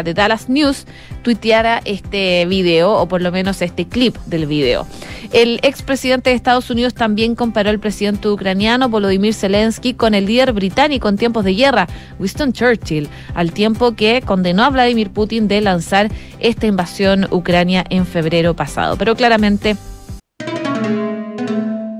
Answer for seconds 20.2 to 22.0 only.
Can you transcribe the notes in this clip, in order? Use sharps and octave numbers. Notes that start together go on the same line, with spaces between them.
D#4
E4
D#4
C#4
A3
G#3
B3
A3